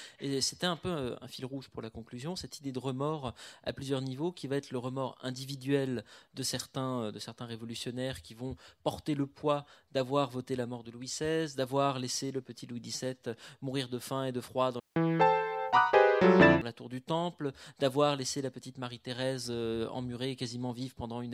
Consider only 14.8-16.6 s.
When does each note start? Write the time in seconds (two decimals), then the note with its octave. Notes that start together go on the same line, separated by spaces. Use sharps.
14.96 E3
15.20 A4 C5 G5 A5
15.73 F#5 A#5 B5 D6 D#6 F#6
15.93 G4 G#4 B4 C5 D#5 G#5
16.21 F#3 G3 F4 A4
16.39 F2 D3 E4 D5 A6 E7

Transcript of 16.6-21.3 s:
la tour du Temple, d'avoir laissé la petite Marie-Thérèse euh, emmurée quasiment vive pendant une